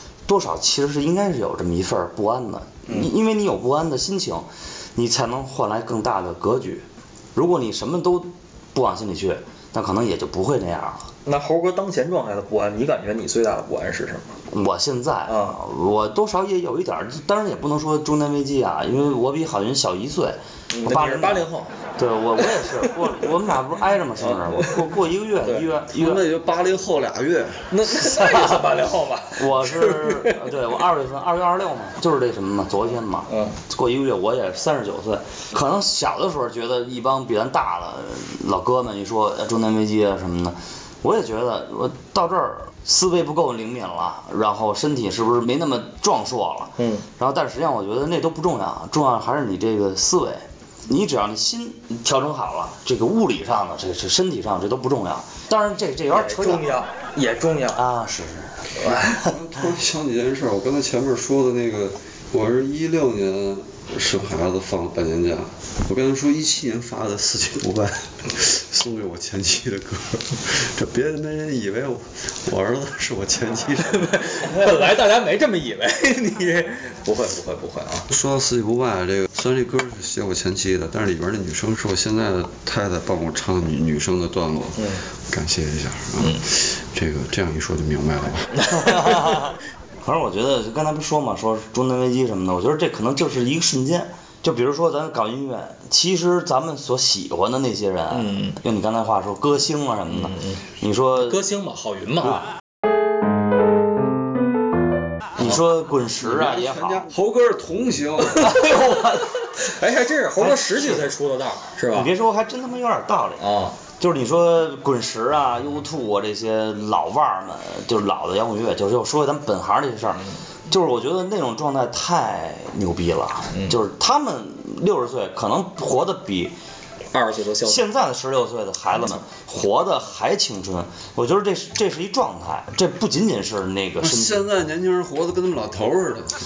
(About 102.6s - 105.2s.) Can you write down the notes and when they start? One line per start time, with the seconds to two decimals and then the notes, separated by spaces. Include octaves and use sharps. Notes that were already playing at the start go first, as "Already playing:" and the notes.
102.83 A3 G#4
103.22 G#2
103.51 B4
103.59 G#3 A4
103.97 C3
104.35 B3 B4
104.54 A4
104.73 E2 F4
104.92 D5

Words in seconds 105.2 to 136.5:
你说滚石啊也好，猴哥是童星。哎呦我，哎还真是猴哥十几岁出的道，是吧？你别说，还真他妈有点道理。啊，就是你说滚石啊、U2 啊这些老腕儿们，就是老的摇滚乐，就是又说咱们本行这些事儿，就是我觉得那种状态太牛逼了，就是他们六十岁可能活得比二十岁都消现在的十六岁的孩子们活得还青春，我觉得这是这是一状态，这不仅仅是那个身体，现在年轻人活得跟他们老头似的。